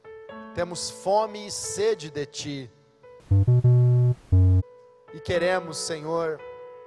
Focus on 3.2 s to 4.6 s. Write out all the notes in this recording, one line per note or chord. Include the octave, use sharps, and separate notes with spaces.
G2
B2
B2
F#2